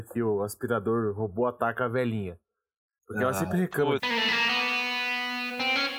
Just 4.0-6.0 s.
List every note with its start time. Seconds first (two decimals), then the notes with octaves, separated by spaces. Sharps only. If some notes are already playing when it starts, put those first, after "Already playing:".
4.03 B3
4.10 A#3
4.17 A3
4.28 B3
4.32 A#3
4.49 B3
5.60 C4
5.76 C#4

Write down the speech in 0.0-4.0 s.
que o aspirador robô ataca a velhinha. Porque ela Ah, sempre reclama putz.